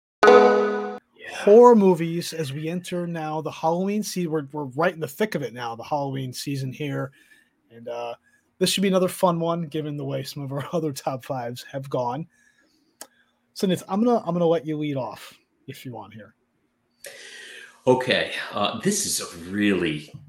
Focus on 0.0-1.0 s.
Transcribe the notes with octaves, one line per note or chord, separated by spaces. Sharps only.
G#3 B3